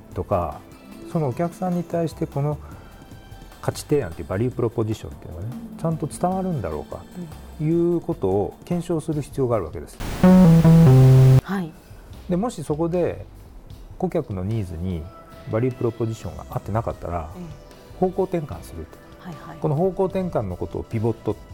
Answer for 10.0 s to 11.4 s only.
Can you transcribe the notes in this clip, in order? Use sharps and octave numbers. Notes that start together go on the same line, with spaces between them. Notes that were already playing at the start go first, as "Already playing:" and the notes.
F#3
E3
E3
C3